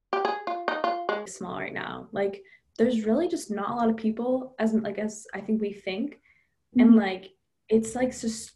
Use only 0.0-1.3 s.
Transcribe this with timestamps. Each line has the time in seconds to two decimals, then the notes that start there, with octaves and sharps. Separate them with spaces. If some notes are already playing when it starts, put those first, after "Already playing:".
0.13 G4
0.25 G#4
0.47 F4
0.68 D#4
0.84 F4
1.09 G#3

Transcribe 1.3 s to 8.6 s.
small right now like there's really just not a lot of people as like as i think we think mm-hmm. and like it's like just